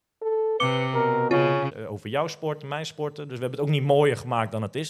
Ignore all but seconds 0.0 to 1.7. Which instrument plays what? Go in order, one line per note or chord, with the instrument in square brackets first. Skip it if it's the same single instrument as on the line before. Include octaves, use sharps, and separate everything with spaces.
[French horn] A4
[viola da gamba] C3 [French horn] B4 [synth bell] D6 C#7 G7
[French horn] B2 [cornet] A#4
[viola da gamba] C#3 [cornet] C#4 [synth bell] F4